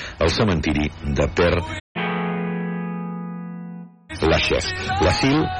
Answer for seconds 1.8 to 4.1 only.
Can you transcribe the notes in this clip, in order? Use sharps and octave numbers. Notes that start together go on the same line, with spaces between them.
F3 A3 B3 G#4 G5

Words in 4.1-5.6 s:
Lachaise. L'asil